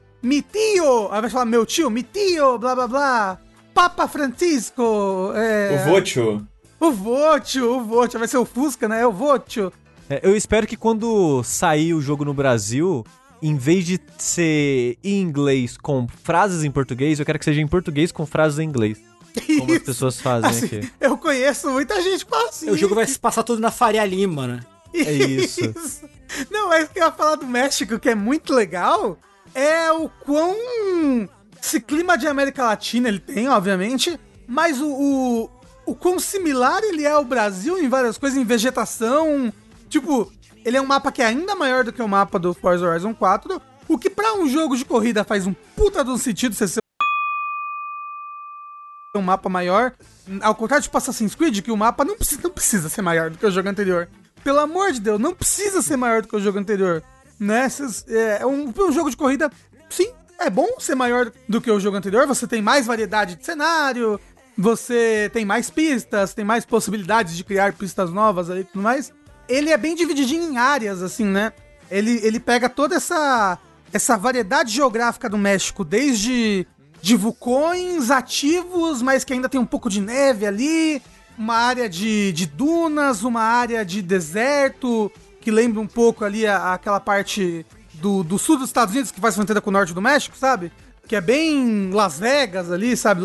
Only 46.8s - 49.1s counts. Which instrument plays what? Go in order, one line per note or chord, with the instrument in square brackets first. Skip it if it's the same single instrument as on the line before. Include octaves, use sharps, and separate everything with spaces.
[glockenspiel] D6 D#7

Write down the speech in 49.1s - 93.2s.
um mapa maior. Ao contrário de Assassin's Creed, que o mapa não precisa, não precisa ser maior do que o jogo anterior. Pelo amor de Deus, não precisa ser maior do que o jogo anterior. Né? Cês- É um, um jogo de corrida, sim, é bom ser maior do que o jogo anterior. Você tem mais variedade de cenário, você tem mais pistas, tem mais possibilidades de criar pistas novas ali e tudo mais. Ele é bem divididinho em áreas, assim, né? Ele, ele pega toda essa, essa variedade geográfica do México, desde de vulcões ativos, mas que ainda tem um pouco de neve ali, uma área de, de dunas, uma área de deserto, que lembra um pouco ali a- aquela parte do, do sul dos Estados Unidos, que faz fronteira com o norte do México, sabe? Que é bem Las Vegas ali, sabe?